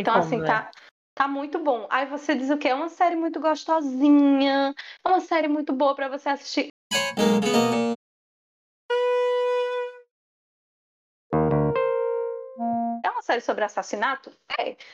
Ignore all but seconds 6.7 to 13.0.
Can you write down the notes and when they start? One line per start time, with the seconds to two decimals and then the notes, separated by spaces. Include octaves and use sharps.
6.91 C5 C#5 F#5 G#5 B5
7.17 B1 G#3 A#3
7.42 C#3 B3
7.54 B2 A#3 D#5
7.72 A#2
8.91 B4
11.33 D#2 A#4
11.51 D2
11.76 C5
12.58 A#3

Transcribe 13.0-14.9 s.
É uma série sobre assassinato? É.